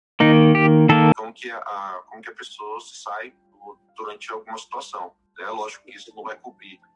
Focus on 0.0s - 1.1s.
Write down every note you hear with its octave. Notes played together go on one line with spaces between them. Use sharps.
D#3 A#3 D#4
G4
D#3 A#3 A4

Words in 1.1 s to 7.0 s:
como que, a, como que a pessoa se sai durante alguma situação. É lógico que isso não vai cobrir